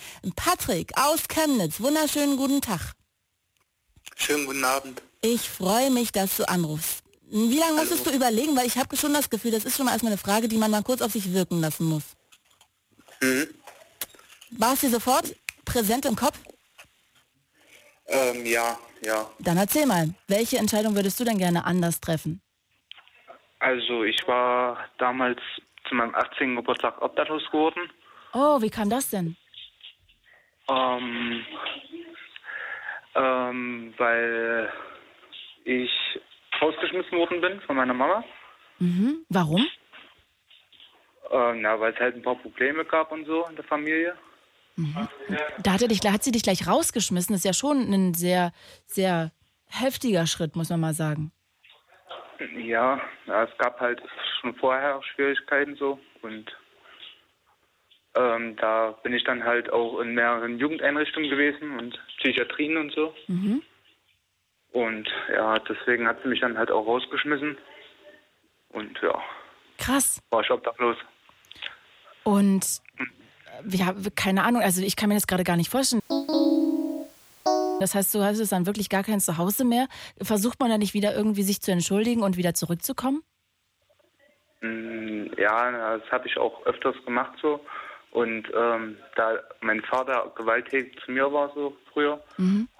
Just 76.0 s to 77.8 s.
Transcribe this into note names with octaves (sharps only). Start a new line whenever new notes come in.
C#4 E4
D#4
C#4 E4
D#4 F#4